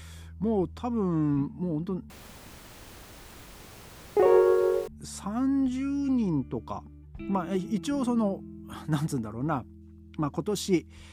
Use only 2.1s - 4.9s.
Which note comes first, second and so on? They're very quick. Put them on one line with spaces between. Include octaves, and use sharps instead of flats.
G#4 F#4 C#5 A#4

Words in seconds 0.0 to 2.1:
もう多分もう本当